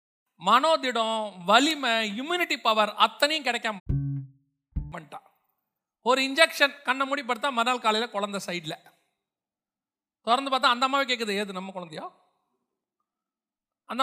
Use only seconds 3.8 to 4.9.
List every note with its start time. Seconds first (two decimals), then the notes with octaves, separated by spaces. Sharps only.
3.89 C#3
4.76 D3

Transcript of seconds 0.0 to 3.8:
மனோதிடம் வலிமை இம்யூனிட்டி பவர் அத்தனையும் கிடைக்காம